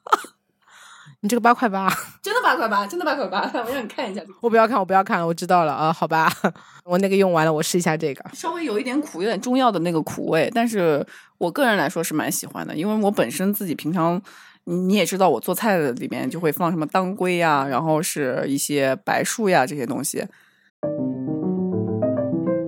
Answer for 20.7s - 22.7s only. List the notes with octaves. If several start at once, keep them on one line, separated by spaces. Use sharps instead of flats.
D#3 D5
C3
C3
D#3
F#3
F#3
A2
A2
C3 D#5
C3 D5
E3
E3 C5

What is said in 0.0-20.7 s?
你这个八块八，真的八块八，真的八块八，我让你看一下，我不要看，我不要看了，我知道了啊，好吧，我那个用完了，我试一下这个。稍微有一点苦，有点中药的那个苦味，但是我个人来说是蛮喜欢的，因为我本身自己平常。你你也知道，我做菜的里面就会放什么当归呀，然后是一些白术呀这些东西，